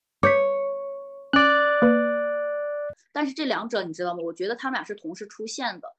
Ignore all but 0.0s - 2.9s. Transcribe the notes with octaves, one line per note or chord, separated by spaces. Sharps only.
C#5 D6 G6 B6
C#4 D5 F#6
A#3 B4